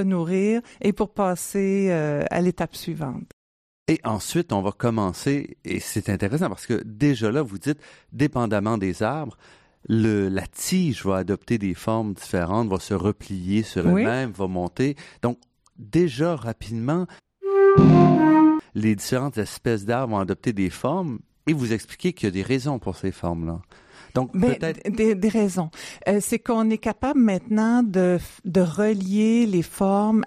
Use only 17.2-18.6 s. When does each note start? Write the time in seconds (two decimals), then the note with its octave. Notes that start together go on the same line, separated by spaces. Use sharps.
17.43 G4
17.78 D#3 G3 C4 F4
18.12 D#4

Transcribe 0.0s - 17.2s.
nourrir et pour passer euh, à l'étape suivante. Et ensuite, on va commencer, et c'est intéressant parce que déjà là, vous dites, dépendamment des arbres, le, la tige va adopter des formes différentes, va se replier sur elle-même, va monter. Donc, déjà rapidement,